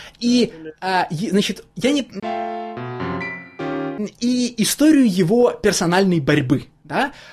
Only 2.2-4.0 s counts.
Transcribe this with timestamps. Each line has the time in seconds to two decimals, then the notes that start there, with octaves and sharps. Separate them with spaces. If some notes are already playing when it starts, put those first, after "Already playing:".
2.22 A3 F4 E5 F5 G5
2.77 B2
3.00 F#2 C3 F3
3.21 B6 D7
3.59 D#3 C#4 F4 G4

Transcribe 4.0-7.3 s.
И историю его персональной борьбы, да,